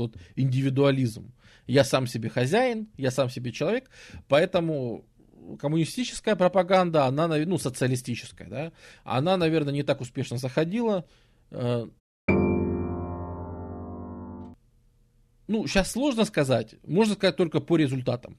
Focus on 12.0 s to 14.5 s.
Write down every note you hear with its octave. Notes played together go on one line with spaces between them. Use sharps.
G1 F2 G3 D7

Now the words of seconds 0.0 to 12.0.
вот индивидуализм. Я сам себе хозяин, я сам себе человек, поэтому коммунистическая пропаганда, она, ну, социалистическая, да, она, наверное, не так успешно заходила,